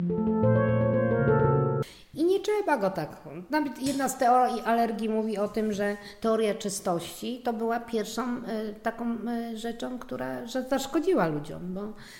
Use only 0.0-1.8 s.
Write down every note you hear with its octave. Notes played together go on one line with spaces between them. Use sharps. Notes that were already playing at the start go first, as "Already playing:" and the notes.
Already playing: F3
A4
A3
A4
A#2 C5
C#5
A#2 C5
C#5
A#3 C5
A#4
C#3
A4
A4
C#3 F#4